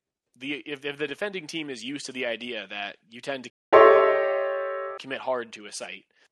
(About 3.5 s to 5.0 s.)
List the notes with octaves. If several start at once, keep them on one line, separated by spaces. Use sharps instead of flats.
G4 A4 C#5 D#5 E5 C6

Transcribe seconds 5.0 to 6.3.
commit hard to a site,